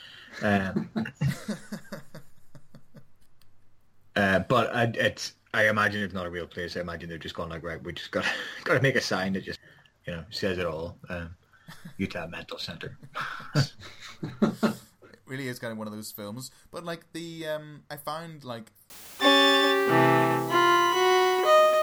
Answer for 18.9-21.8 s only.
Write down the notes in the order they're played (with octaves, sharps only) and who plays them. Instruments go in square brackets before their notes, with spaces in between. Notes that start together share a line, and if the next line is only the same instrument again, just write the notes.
[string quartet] C#4 A6 [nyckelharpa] G4
[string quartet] C3 E3 A3
[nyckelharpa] F4 [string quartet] B5
[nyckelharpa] F#4
D#5